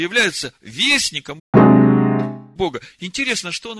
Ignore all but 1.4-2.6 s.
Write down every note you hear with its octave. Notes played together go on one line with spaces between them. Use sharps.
C3 F#3 G#3 D4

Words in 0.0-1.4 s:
является вестником